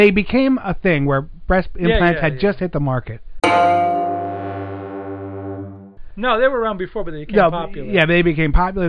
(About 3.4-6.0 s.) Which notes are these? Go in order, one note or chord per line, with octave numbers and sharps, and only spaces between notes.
G2 F3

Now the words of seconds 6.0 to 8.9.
No, they were around before, but they became No, popular. Yeah, they became popular.